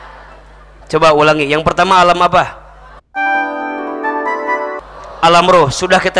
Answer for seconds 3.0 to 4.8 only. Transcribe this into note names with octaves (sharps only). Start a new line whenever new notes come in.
D4 G5
E4
B3 D4
A4
G4
F#4
E4 G4
D4 F#4 A5
C4 E4 B5
D4 F#4 B5